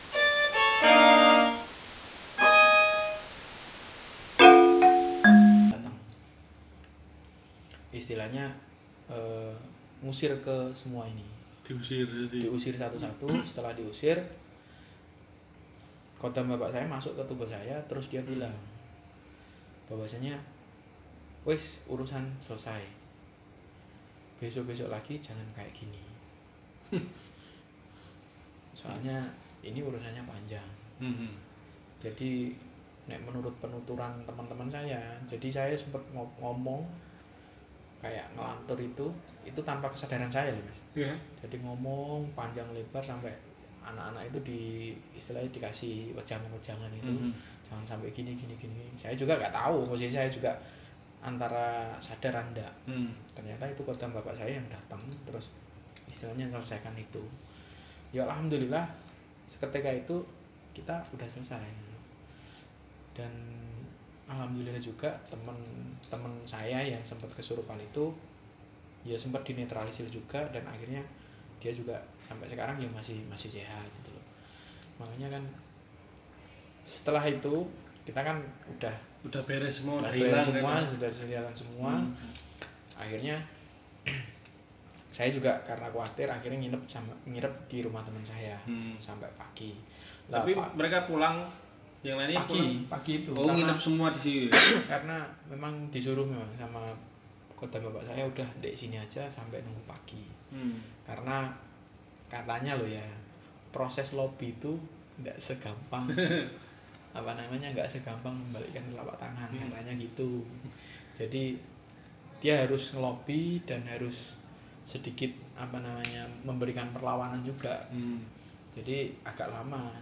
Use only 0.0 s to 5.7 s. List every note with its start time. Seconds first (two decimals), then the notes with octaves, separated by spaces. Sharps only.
0.13 D5
0.53 A4 C#5
0.83 A#3 D4 D#4 F5
2.38 D#5 G#5
4.39 C#4 F4 A4 B4 F5 F#5
4.82 F#5
5.24 G#3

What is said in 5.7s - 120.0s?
datang istilahnya ngusir ke semua ini. Diusir jadi. diusir satu-satu. Setelah diusir kodam bapak saya masuk ke tubuh saya terus dia bilang bahwasanya wes urusan selesai. Besok-besok lagi jangan kayak gini. Soalnya ini urusannya panjang. Hmm. jadi nek menurut penuturan teman-teman saya jadi saya sempat ngo- ngomong kayak ngelantur itu itu tanpa kesadaran saya loh mas Ya. jadi ngomong panjang lebar sampai anak-anak itu di istilahnya dikasih wejangan-wejangan itu Mhm. jangan sampai gini gini gini saya juga nggak tahu posisi saya juga antara sadar anda Hmm. ternyata itu kodam bapak saya yang datang terus istilahnya selesaikan itu ya alhamdulillah seketika itu kita udah selesai dan alhamdulillah juga teman-teman saya yang sempat kesurupan itu ya sempat dinetralisir juga dan akhirnya dia juga sampai sekarang ya masih masih sehat gitu loh makanya kan setelah itu kita kan udah Udah beres semua, udah hilang semua kan? sudah jalan semua Hmm. akhirnya saya juga karena khawatir akhirnya nginep sama nginep di rumah teman saya Hmm. sampai pagi Lah, Tapi Pak, mereka pulang yang lainnya pagi pulang. pagi itu Oh, nginep semua di sini. karena memang disuruh memang sama kota bapak saya udah di sini aja sampai nunggu pagi Hmm. karena katanya loh ya proses lobby itu tidak segampang apa namanya nggak segampang membalikkan telapak tangan Hmm. katanya gitu jadi dia harus ngelobi dan harus sedikit apa namanya memberikan perlawanan juga Hmm. Jadi agak lama.